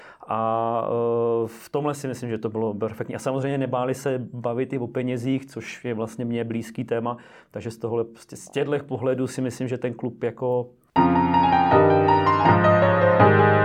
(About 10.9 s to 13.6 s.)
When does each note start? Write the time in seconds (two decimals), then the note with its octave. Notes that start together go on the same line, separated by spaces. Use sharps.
10.96 F2 C#3 F3 A#5
11.15 A#5
11.34 A#5
11.43 G#5
11.52 G5
11.71 G2 D#3 G3 D#5
11.90 G5
12.08 A#5
12.26 C6
12.39 G#5
12.45 F3 A#5
12.49 G#2
12.64 D#5
12.82 C#5
13.01 C5
13.19 G#2 D#3 G3 G#4
13.38 G#4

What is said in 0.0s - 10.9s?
A e, v tomhle si myslím, že to bylo perfektní. A samozřejmě nebáli se bavit i o penězích, což je vlastně mě blízký téma. Takže z tohohle, prostě z těchto pohledů si myslím, že ten klub jako,